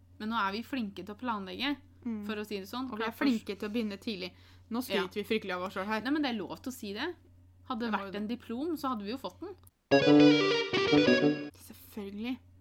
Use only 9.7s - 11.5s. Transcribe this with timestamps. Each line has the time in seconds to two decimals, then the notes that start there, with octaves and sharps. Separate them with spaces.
9.92 C#3 C#5
10.02 B4
10.06 D3
10.20 B4
10.31 A#4
10.41 G4
10.51 A#4
10.74 F#4
10.78 G4
10.88 A#4
10.92 D3
10.98 B4
11.07 B2 C#5
11.22 D3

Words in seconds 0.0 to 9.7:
Men nå er vi flinke til å planlegge, for å si det sånn. Og vi er flinke til å begynne tidlig. Nå skryter vi fryktelig av oss sjøl her. Nei, men det er lov til å si det. Hadde det vært en diplom, så hadde vi jo fått den.